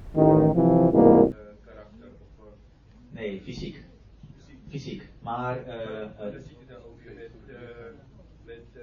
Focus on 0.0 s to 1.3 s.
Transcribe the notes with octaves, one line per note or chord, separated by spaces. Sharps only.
A1 D#3
C3 E3 F3
C2 G#2 B2 E3 A#3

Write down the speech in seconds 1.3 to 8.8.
karakter? Of, nee, fysiek. Fysiek. Maar. dan zie je dan ook weer met, met